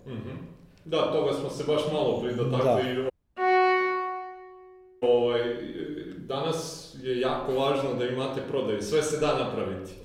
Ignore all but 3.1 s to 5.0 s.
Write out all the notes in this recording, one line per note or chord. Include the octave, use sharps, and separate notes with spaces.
F#4